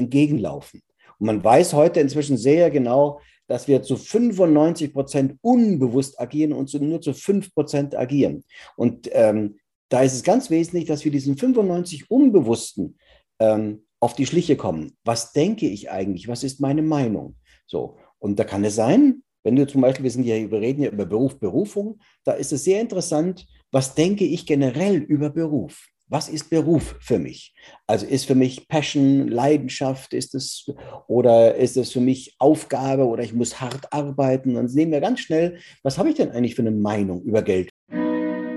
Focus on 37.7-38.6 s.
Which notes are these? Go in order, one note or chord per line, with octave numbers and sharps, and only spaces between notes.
F#3 B3 D#4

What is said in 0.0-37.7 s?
entgegenlaufen. Und man weiß heute inzwischen sehr genau, dass wir zu 95 Prozent unbewusst agieren und nur zu 5 Prozent agieren. Und ähm, da ist es ganz wesentlich, dass wir diesen 95 Unbewussten ähm, auf die Schliche kommen. Was denke ich eigentlich? Was ist meine Meinung? So. Und da kann es sein, wenn du zum Beispiel, wir sind ja, wir reden ja über Beruf, Berufung, da ist es sehr interessant, was denke ich generell über Beruf? Was ist Beruf für mich? Also ist für mich Passion, Leidenschaft, ist es oder ist es für mich Aufgabe oder ich muss hart arbeiten? Dann sehen wir ganz schnell, was habe ich denn eigentlich für eine Meinung über Geld